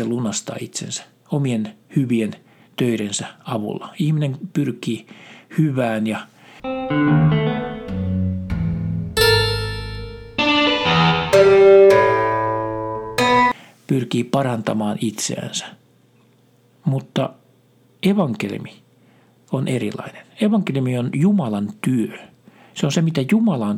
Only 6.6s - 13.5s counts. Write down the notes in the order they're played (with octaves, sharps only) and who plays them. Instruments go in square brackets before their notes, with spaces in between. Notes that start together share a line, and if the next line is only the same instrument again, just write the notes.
[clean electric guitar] C4
D3
D#2
A3
B3
[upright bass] F#2
E2 G#2
[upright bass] G#1 [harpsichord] A4 A#4
[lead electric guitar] D4
B4
E2
[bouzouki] G3
A2
B3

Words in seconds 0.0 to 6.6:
lunastaa itsensä omien hyvien töidensä avulla. Ihminen pyrkii hyvään ja